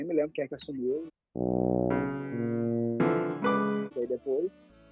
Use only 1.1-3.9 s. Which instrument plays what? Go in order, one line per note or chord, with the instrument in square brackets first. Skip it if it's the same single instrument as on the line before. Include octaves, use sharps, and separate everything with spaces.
[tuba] B1
[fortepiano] C#3
[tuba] A#2
[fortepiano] D3 E3 F3
[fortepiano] C#3 B4 D6 [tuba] G#3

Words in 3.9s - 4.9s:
daí depois.